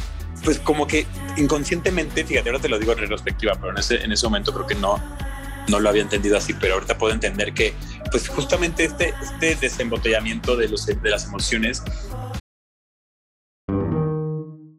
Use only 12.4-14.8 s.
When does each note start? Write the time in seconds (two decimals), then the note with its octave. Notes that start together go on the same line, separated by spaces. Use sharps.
13.69 G2
13.80 E2
13.92 D#3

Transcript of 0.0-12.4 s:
pues como que inconscientemente, fíjate, ahora te lo digo en retrospectiva, pero en ese, en ese momento creo que no, no lo había entendido así, pero ahorita puedo entender que pues justamente este, este desembotellamiento de, los, de las emociones